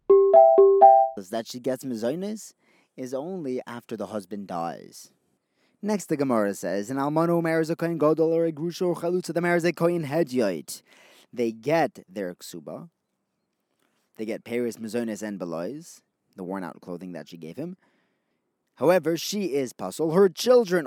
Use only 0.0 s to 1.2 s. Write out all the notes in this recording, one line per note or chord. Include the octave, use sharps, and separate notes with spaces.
G4
E5 G5
G4
E5 G5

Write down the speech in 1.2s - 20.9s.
us that she gets mazonis is only after the husband dies. Next, the Gemara says, "An almano marries a kohen gadol or a grusha or chalutza that marries a kohen hedyot. They get their ksuba. They get Paris, Mazonis, and Belois, the worn-out clothing that she gave him. However, she is puzzle. Her children